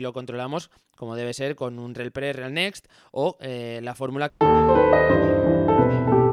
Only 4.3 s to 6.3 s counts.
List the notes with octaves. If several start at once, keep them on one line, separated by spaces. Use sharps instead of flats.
D#2 D#3 A4
C5
D#2 D#3 B4
D#5
G2 E3 C5
G2 E3
A4
C2 B2 B4
A4
B2 G4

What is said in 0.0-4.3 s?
lo controlamos como debe ser con un rel pre, next o eh, la fórmula